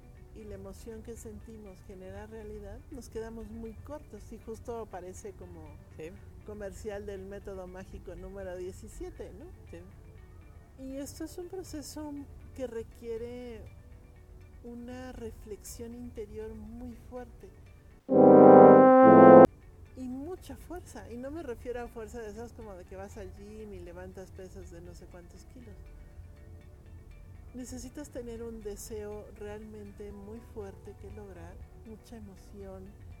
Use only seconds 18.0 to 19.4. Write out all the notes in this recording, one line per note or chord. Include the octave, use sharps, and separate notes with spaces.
G#2 D#3 G3 B3 C4
A2 F3 G#3 B3